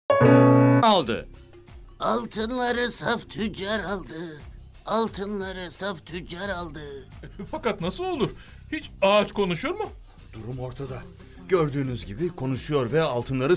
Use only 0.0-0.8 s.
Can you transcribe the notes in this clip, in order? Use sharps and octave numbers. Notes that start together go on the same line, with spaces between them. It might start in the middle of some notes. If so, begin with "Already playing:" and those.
C#5
B2 A3 C#4 B4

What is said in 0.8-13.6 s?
aldı? Altınları saf tüccar aldı. Altınları saf tüccar aldı. Fakat nasıl olur? Hiç ağaç konuşur mu? Durum ortada. Gördüğünüz gibi konuşuyor ve altınları